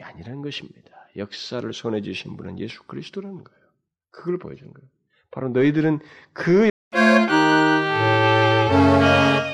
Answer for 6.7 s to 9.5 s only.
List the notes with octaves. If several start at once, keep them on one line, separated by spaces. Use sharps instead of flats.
A3 F4 C5 C#5
D#3 D#4 G4 F#6
A2 A4
F#2 C#3 A3 C#4
A#3 D#5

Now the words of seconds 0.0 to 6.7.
아니라는 것입니다. 역사를 손에 주신 분은 예수 그리스도라는 거예요. 그걸 보여주는 거예요. 바로 너희들은 그